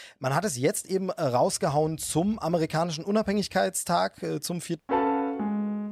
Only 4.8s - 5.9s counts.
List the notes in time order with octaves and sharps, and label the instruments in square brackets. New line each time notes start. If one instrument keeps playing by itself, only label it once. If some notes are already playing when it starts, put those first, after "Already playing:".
[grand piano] C#4 F#4 A4 B4 F5 A5
G#3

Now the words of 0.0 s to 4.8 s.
man hat es jetzt eben äh, rausgehauen zum amerikanischen Unabhängigkeitstag, äh, zum 4.